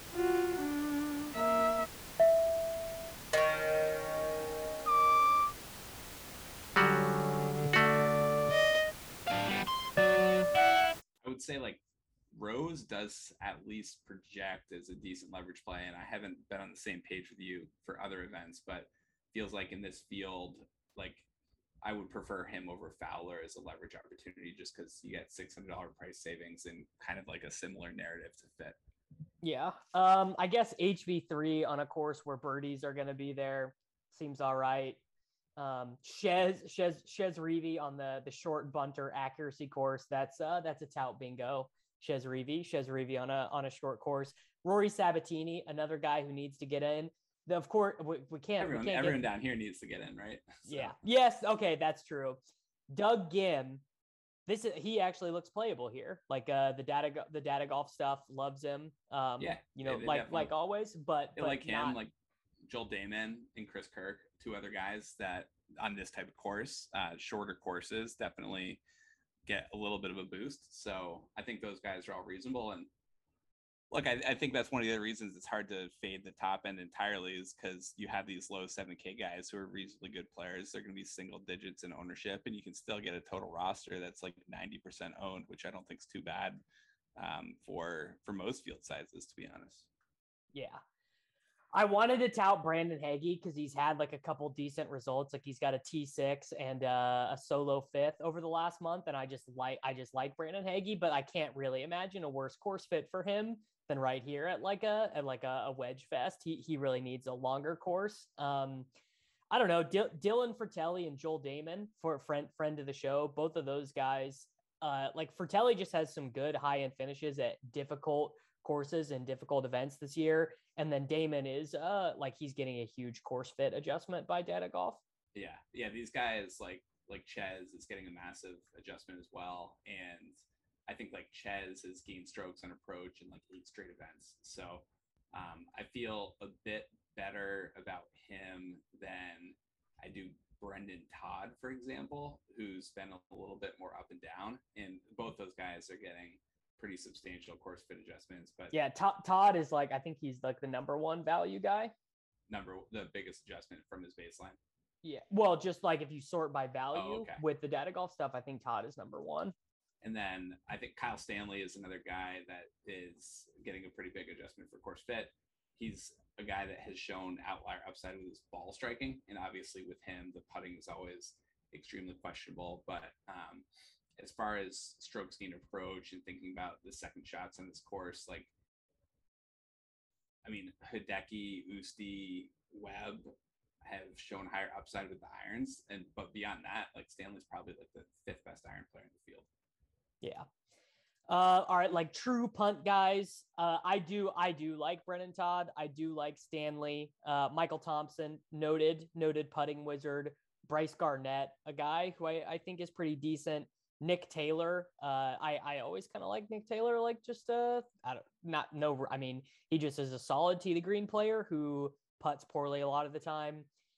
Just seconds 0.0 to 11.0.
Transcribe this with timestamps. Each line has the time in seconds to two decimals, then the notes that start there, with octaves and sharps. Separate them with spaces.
0.13 F4 F#4
0.61 D4
1.34 A#3 E5
2.20 E5
3.33 D#3 C#4
4.87 D6
6.76 D3 F#3 G3 C#4 F#4
7.73 A3 F#4 D5
8.51 D#5
9.27 D4 F5
9.48 G3 B3
9.67 C6
9.97 F#3 D5
10.55 E4 F#5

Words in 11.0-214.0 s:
I would say like Rose does at least project as a decent leverage play, and I haven't been on the same page with you for other events, but feels like in this field, like I would prefer him over Fowler as a leverage opportunity, just because you get six hundred dollar price savings and kind of like a similar narrative to fit. Yeah, um, I guess HV three on a course where birdies are going to be there seems all right. Um, Chez Chez Chez Reavie on the the short bunter accuracy course. That's uh that's a tout bingo. Chez Reavie on a on a short course. Rory Sabatini, another guy who needs to get in. The, of course, we, we can't. Everyone, we can't everyone down here needs to get in, right? So. Yeah. Yes. Okay, that's true. Doug Ghim, this is he actually looks playable here. Like uh, the data the data golf stuff loves him. Um, yeah. You know, like like always, but, but like him, not... like Joel Dahmen and Chris Kirk, two other guys that on this type of course, uh, shorter courses, definitely get a little bit of a boost. So I think those guys are all reasonable. And look, I, I think that's one of the reasons it's hard to fade the top end entirely is because you have these low 7K guys who are reasonably good players. They're going to be single digits in ownership, and you can still get a total roster that's like 90% owned, which I don't think is too bad um, for for most field sizes, to be honest. Yeah, I wanted to tout Brandon Hagy because he's had like a couple decent results. Like he's got a T6 and uh, a solo fifth over the last month, and I just like I just like Brandon Hagy, but I can't really imagine a worse course fit for him than right here at like a at like a, a wedge fest. He he really needs a longer course. Um, I don't know. D- Dylan Frittelli and Joel Dahmen for friend friend of the show. Both of those guys. Uh, like Frittelli just has some good high end finishes at difficult courses and difficult events this year. And then Dahmen is uh like he's getting a huge course fit adjustment by Data Golf. Yeah. Yeah. These guys like like Chez is getting a massive adjustment as well. And I think like Chez has gained strokes on approach in like eight straight events. So um, I feel a bit better about him than I do Brendan Todd, for example, who's been a little bit more up and down. And both those guys are getting pretty substantial course fit adjustments. But yeah, Todd is like I think he's like the number one value guy. Number the biggest adjustment from his baseline. Yeah. Well, just like if you sort by value Oh, okay. with the data golf stuff, I think Todd is number one. And then I think Kyle Stanley is another guy that is getting a pretty big adjustment for course fit. He's a guy that has shown outlier upside with his ball striking. And obviously, with him, the putting is always extremely questionable. But um, as far as strokes gained approach and thinking about the second shots on this course, like, I mean, Hideki, Usti, Webb have shown higher upside with the irons. And but beyond that, like Stanley's probably like the fifth best iron player in the field. Yeah. Uh, all right, like true punt guys. Uh, I do, I do like Brendan Todd. I do like Stanley. Uh, Michael Thompson, noted, noted putting wizard. Bryce Garnett, a guy who I, I think is pretty decent. Nick Taylor. Uh, I, I always kind of like Nick Taylor, like just uh, I don't, not no. I mean, he just is a solid tee to green player who puts poorly a lot of the time.